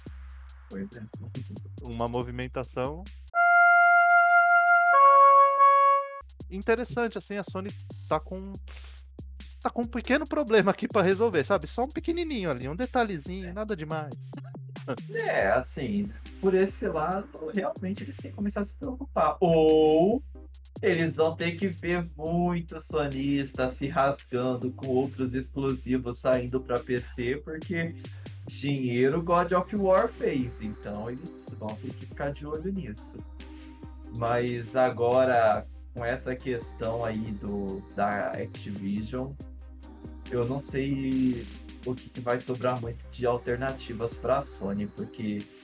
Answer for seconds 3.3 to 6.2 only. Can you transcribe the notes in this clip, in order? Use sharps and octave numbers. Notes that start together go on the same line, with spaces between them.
F5
C#5
C#5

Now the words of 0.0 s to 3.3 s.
Pois é. Uma movimentação